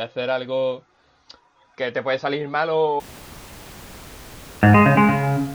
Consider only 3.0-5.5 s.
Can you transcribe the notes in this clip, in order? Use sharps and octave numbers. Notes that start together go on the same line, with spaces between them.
G#2
G#3
C#3
G#3
C#3